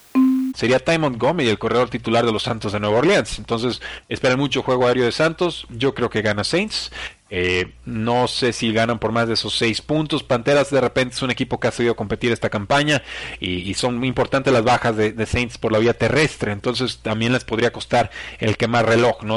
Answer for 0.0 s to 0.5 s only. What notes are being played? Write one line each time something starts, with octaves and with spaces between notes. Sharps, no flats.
C4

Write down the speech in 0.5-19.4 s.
Sería Ty Montgomery el corredor titular de los Santos de Nueva Orleans. Entonces esperen mucho juego aéreo de Santos. Yo creo que gana Saints. Eh, no sé si ganan por más de esos seis puntos. Panteras de repente es un equipo que ha sabido competir esta campaña y, son muy importantes las bajas de, Saints por la vía terrestre. Entonces también les podría costar el quemar reloj, ¿no?